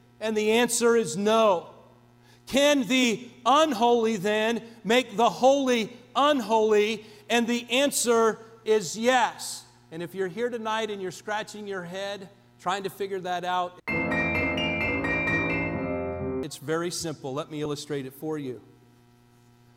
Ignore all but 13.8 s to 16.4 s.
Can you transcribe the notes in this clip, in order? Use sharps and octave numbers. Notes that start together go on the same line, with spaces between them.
F2 E3 A3 C7 E7
A#6 D7
F2 E3 A3 C7 E7
D7 F7
A1 G2 E3 C7 E7
A#6 D7
A1 G2 E3 A#6 D7
C7 E7
F2 C3 G3
C3 G3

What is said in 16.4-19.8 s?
it's very simple. Let me illustrate it for you.